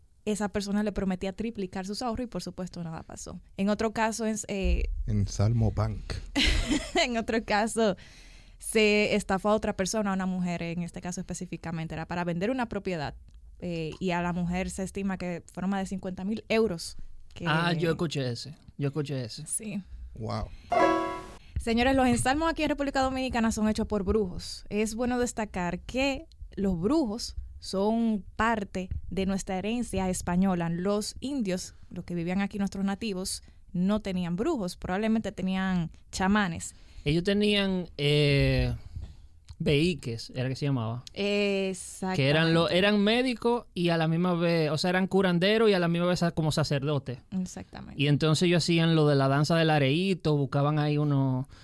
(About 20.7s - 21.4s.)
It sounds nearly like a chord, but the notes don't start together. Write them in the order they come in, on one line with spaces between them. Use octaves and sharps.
F5 F#4 E5 E4 C#5